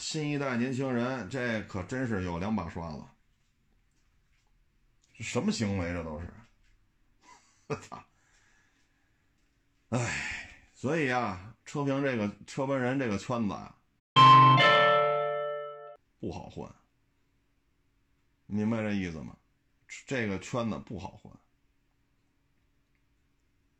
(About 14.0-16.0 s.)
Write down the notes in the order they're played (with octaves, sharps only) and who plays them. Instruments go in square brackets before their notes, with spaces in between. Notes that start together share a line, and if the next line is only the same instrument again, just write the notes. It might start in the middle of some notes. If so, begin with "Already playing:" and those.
[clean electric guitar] C3 D#3 A4 C6
A4 D5 F5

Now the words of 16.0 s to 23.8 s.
不好混。明白这意思吗？这个圈子不好混。